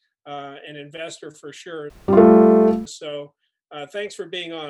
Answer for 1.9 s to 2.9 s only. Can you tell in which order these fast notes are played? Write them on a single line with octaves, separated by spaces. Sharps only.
G3 F4 A3